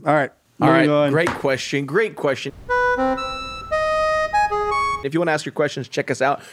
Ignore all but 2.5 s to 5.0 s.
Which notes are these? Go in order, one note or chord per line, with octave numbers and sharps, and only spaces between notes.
B4
C4
E6
D#5
G#5
G#4
C#6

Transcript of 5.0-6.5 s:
If you want to ask your questions, check us out.